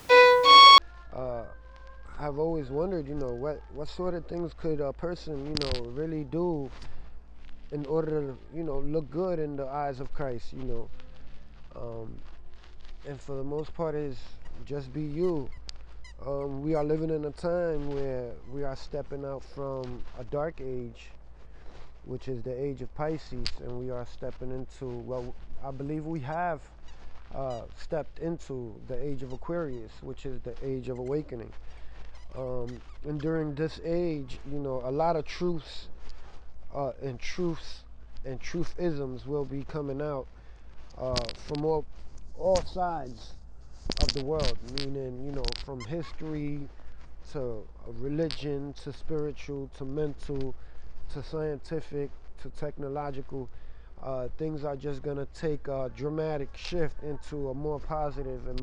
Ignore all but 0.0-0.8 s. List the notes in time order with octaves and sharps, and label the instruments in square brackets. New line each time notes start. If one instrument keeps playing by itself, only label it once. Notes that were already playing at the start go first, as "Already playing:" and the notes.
[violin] B4
C#6